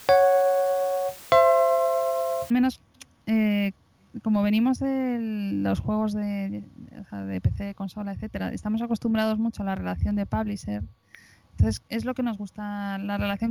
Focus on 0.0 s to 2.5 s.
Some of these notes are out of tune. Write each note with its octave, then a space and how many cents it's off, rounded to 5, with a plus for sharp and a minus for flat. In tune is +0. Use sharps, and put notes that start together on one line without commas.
C#5 +0 F#5 +0
C5 +0 E5 +35 C6 +20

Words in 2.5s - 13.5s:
menos eh, como venimos de los juegos de, de PC, consola, etcétera, estamos acostumbrados mucho a la relación de publisher. Entonces es lo que nos gusta, la relación